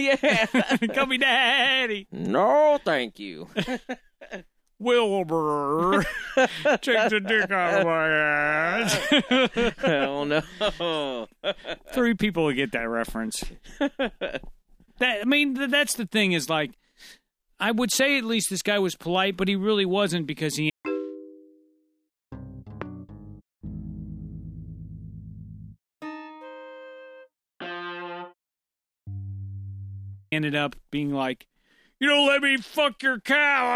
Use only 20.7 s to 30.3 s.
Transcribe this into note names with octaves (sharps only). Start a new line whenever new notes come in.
D#4 G4 B4
B1 G2 C3
D2 G#2
F#2 B2 F#3 D4
G1 G#2
G#1 E2 G#2
D#4 A5
C5
F3
G2